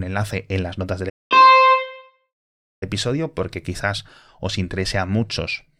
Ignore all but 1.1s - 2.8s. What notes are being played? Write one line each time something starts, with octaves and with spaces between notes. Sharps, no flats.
C5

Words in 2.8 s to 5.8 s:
episodio, porque quizás os interese a muchos